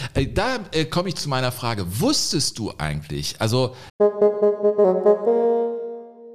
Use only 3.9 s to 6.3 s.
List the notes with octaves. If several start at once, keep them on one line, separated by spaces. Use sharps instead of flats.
G#3
G#3
G#3
G#3
G#3
F#3
G#3
A#3